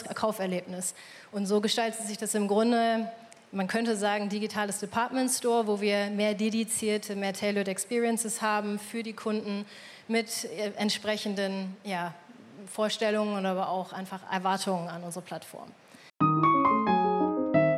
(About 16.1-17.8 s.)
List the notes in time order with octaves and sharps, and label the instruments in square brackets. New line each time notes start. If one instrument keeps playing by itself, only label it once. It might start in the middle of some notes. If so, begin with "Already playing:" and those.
[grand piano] D#3 [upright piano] D#6
[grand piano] E4
[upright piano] C#6
[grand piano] C#4
[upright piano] C6
[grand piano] A3
[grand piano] F#3 [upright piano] G#5
[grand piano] G#4
D#4
C4
[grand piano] D#3 [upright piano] E5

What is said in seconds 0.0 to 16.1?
Kauferlebnis. Und so gestaltet sich das im Grunde man könnte sagen, digitales Department Store, wo wir mehr dedizierte, mehr tailored Experiences haben für die Kunden mit äh, entsprechenden ja, Vorstellungen und aber auch einfach Erwartungen an unsere Plattform.